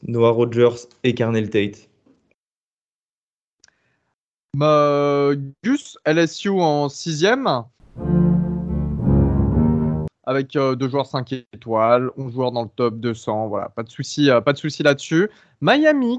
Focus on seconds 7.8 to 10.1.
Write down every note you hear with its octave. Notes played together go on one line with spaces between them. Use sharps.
D2 F3
D2 A3
F#1 C#2 G#2 C#3 G#3
D#2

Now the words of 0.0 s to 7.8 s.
Noah Rogers et Carnell Tate. Gus, LSU en sixième